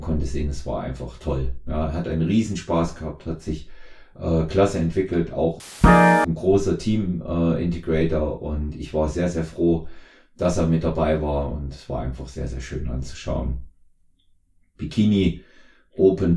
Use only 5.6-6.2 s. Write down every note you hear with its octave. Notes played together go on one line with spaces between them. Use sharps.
F3 A#3 D#4 G#4 D5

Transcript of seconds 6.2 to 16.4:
ein großer Team-Integrator äh, und ich war sehr, sehr froh, dass er mit dabei war und es war einfach sehr, sehr schön anzuschauen. Bikini Open